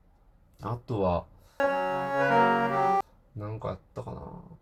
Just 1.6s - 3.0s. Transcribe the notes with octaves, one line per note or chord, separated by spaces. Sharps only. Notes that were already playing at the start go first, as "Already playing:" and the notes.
Already playing: C#4 C#5
F#3
C#3
C#3
B4
F#3 A#3 A#4
C#3
F#3 G4